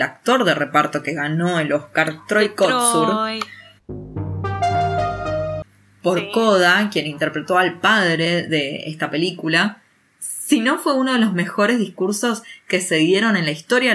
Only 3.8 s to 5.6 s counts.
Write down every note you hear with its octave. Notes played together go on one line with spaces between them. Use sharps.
G#1
G2 D#3
G#1 G4
F5
G2 D#3
F5
G#1 D#5
G2 D#3 D#5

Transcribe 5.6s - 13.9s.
por Coda, quien interpretó al padre de esta película. Si no fue uno de los mejores discursos que se dieron en la historia de